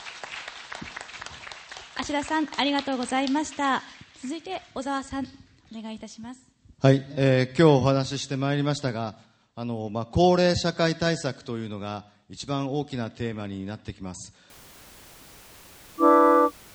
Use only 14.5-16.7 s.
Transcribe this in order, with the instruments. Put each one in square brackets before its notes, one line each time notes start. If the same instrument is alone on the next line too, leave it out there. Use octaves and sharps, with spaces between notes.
[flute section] D4 E4 B4 D6